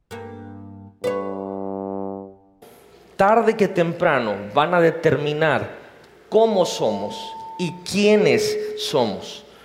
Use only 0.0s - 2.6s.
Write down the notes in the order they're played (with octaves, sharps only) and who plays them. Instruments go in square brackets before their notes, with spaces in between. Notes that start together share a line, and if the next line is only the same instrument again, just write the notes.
[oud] G2 A#3
[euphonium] G2 [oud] B4 C#5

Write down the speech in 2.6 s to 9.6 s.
tarde que temprano, van a determinar cómo somos y quiénes somos.